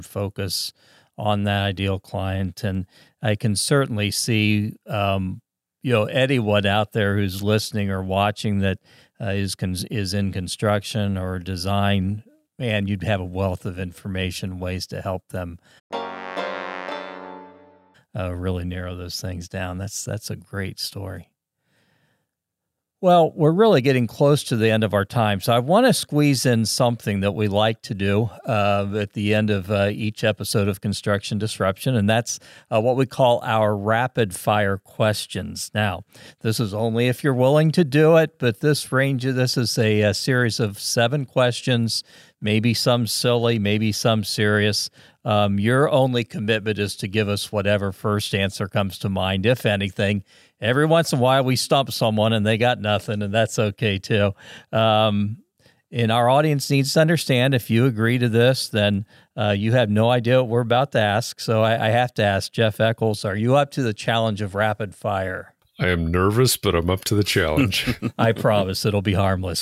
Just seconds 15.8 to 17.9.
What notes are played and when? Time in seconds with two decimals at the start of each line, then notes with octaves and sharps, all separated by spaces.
15.93 F#2 A#3 C#4 G4
16.37 G3 F4 C5
16.88 D4 A4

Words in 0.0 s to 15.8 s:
focus on that ideal client. And I can certainly see, um, you know, anyone out there who's listening or watching that uh, is is in construction or design, man, you'd have a wealth of information, ways to help them